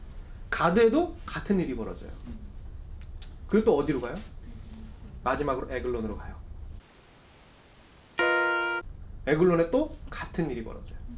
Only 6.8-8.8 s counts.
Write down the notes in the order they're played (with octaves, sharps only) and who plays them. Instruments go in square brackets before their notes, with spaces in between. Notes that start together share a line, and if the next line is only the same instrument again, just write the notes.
[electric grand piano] F4 B4 D#5 [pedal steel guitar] A#4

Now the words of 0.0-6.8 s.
가드에도 같은 일이 벌어져요. 그리고 또 어디로 가요? 마지막으로 에글론으로 가요.